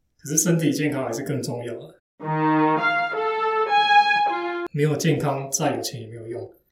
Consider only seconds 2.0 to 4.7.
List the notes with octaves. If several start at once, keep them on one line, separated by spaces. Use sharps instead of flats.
D#3
F5
A4
G#5
F4